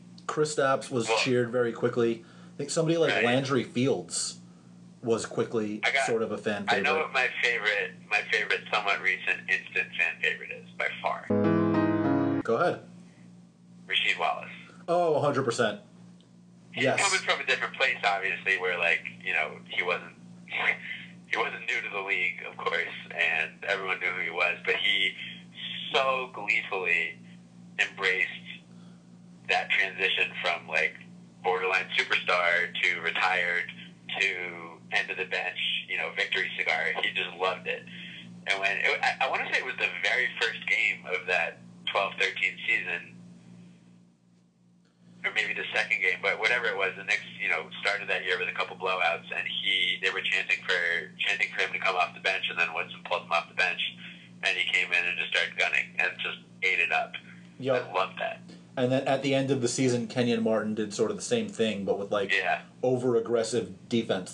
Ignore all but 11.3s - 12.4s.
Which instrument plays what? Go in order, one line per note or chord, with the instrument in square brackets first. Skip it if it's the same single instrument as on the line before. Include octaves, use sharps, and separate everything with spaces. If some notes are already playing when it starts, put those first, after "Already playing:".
Already playing: [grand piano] G#2 G#3 [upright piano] B3
[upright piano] E3
D#4
C#3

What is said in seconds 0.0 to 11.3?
Kristaps was Well- cheered very quickly. I think somebody like Right. Landry Fields was quickly got- sort of a fan favorite. I know what my favorite, my favorite, somewhat recent instant fan favorite is by far.